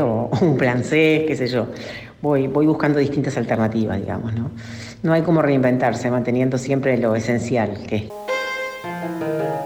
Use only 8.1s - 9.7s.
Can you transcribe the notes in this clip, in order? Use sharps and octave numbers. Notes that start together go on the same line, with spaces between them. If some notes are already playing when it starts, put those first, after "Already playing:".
Already playing: G#3
C5
F3
E3
D#3
C#3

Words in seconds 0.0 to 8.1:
o un plan C, qué sé yo. Voy, voy buscando distintas alternativas, digamos, ¿no? No hay como reinventarse, manteniendo siempre lo esencial, que es